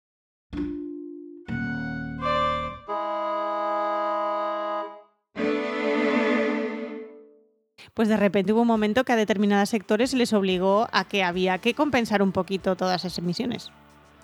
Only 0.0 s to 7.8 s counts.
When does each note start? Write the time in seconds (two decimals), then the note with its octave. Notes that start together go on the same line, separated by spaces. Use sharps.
0.53 D4 F4
1.48 D#1 F#5
2.20 C5 D5
2.88 G#3 E4 G#4
5.37 A3 B3 D4 A4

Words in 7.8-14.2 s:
pues de repente hubo un momento que a determinados sectores se les obligó a que había que compensar un poquito todas esas emisiones.